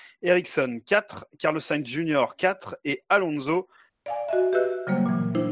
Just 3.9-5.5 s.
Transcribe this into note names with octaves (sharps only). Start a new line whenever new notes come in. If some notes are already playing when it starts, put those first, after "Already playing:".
D5 F5 G#5
F#4 D#5 E5
G4 B4 D#5 E5 E6 F#6
C#3 F#3 G3 A#3 C5
A#2 E3
D4 E4 C5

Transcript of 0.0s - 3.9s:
Ericsson 4, Carlos Sainz Jr. 4 et Alonso